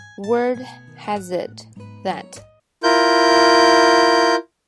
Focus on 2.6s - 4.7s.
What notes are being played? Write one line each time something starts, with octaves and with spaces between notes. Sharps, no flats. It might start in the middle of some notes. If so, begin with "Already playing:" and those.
E4 F4 A#4 G6